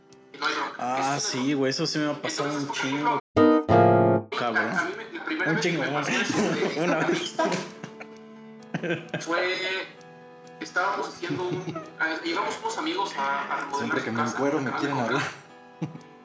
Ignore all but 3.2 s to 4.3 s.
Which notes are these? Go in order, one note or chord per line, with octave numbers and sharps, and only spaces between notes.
B3 D4 D#4 A#4
A2 C#3 F3 A#3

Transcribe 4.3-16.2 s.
a cabrón. mí la primera Un vez que chingo, me pasó una- eso de- una vez. fue estábamos haciendo un llevamos unos amigos a, a remodelar Siempre que me encuero me quieren hablar.